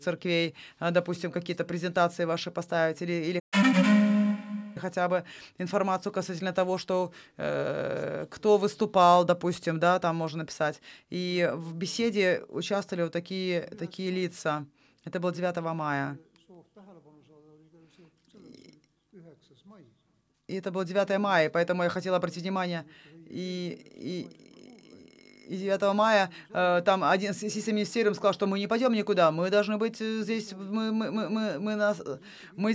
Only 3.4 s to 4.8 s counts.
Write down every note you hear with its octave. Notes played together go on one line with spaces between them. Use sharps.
G3
C4
F#3
G#3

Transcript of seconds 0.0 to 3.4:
церквей, э, допустим, какие-то презентации ваши поставить, или, или